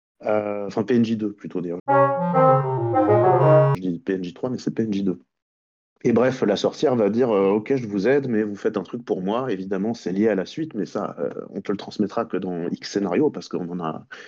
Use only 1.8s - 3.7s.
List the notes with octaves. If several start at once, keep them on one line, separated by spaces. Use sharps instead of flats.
C3 C#4
F3
D#3 C4
C#3
C3
A#2
G#2 C4
A#2 G#3
C3 F#3
F3
C#3
D#3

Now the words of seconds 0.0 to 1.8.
Enfin, PNJ2 plutôt, d'ailleurs.